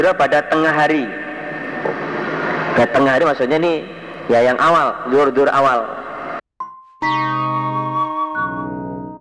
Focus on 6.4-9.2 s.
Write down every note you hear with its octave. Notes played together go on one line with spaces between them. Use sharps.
C6
C3 G#3 D#4 A#5 C#6 B6
B1 E2 C#3 F#6